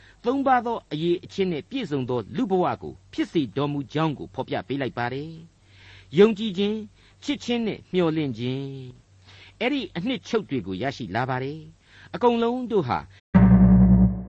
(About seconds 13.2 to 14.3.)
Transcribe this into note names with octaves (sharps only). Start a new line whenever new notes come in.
B1 A#2 F#3 G3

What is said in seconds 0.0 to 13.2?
သုံးပါးသောအရေးအချင်းနဲ့ပြည့်စုံသောလူဘဝကိုဖြစ်စေတော်မူကြောင်းကိုဖော်ပြပေးလိုက်ပါတယ်။ယုံကြည်ခြင်းချစ်ခြင်းနဲ့မျှော်လင့်ခြင်းအဲ့ဒီအနှစ်ချုပ်တွေကိုရရှိလာပါတယ်။အကုန်လုံးတို့ဟာ